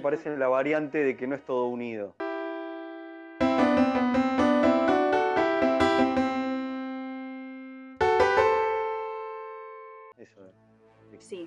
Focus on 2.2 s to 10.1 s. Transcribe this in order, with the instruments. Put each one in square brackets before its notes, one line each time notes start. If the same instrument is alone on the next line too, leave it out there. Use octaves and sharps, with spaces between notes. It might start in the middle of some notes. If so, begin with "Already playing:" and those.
Already playing: [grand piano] E4 G4
C4 E4
B3 D4
C4
B3
C4
B3 D4
C4 E4
D4 F#4
F#4 A4
E4 G4
C4 E4
E4 G4
C4
C4
F#4 A4
G4 B4
A4 C5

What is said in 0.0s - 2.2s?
parece la variante de que no es todo unido.